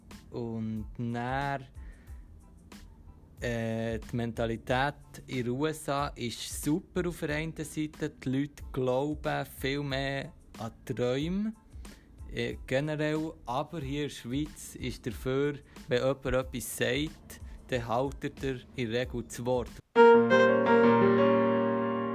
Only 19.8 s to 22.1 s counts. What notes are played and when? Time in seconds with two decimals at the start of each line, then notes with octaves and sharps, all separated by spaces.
19.96 A#3 A#4
20.14 A#2
20.31 G3 C5
20.48 C#4
20.66 A#3 A#4
20.83 A#2
21.01 G3
21.18 C#4